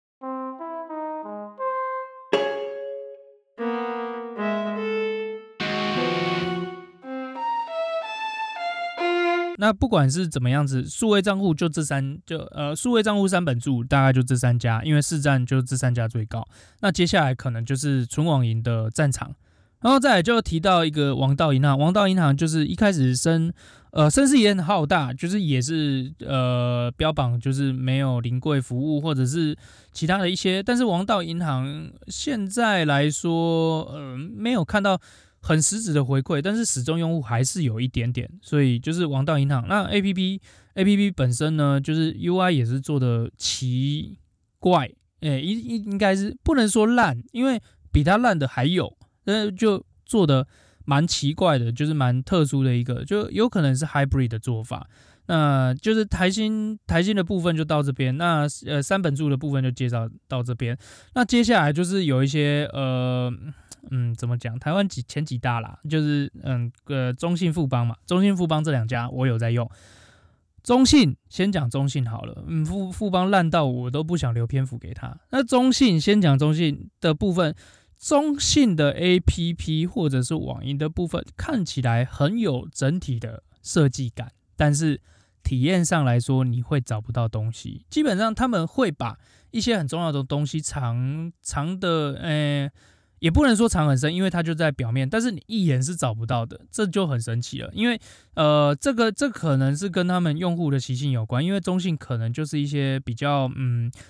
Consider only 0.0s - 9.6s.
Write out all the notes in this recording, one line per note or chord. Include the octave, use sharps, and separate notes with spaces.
C4
E4
D#4
G#3
C5
G#4 C#5
A#3 B3
G#3 E5
A4
D#2 G#3 C4 F#4
F3 B3 F4 B4
C4
A#5
E5
A5
F5
F4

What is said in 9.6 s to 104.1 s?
那不管是怎么样子，数位账户就这三，就呃，数位账户三本柱大概就这三家，因为市占就这三家最高。那接下来可能就是纯网银的战场，然后再来就提到一个王道银行。王道银行就是一开始声，呃，声势也很浩大，就是也是呃标榜就是没有临柜服务或者是其他的一些，但是王道银行现在来说，呃，没有看到。很实质的回馈，但是始终用户还是有一点点，所以就是王道银行。那 A P P A P P 本身呢，就是 U I 也是做的奇 怪，诶，应应应该是不能说烂，因为比它烂的还有，呃，就做的 蛮奇怪的，就是蛮特殊的一个，就有可能是 Hybrid 的做法。那就是台新台新的部分就到这边，那呃三本柱的部分就介绍到这边。那接下来就是有一些呃。嗯，怎么讲？台湾几前几大啦，就是嗯呃中信富邦嘛，中信富邦这两家我有在用。中信先讲中信好了，嗯富富邦烂到我都不想留篇幅给他。那中信先讲中信的部分，中性的 APP 或者是网银的部分看起来很有整体的设计感，但是 体验上来说你会找不到东西。基本上他们会把一些很重要的东西藏藏的，诶、也不能说藏很深，因为它就在表面，但是你一眼是找不到的，这就很神奇了。因为呃，这个这可能是跟他们用户的习性有关，因为中信可能就是一些比较嗯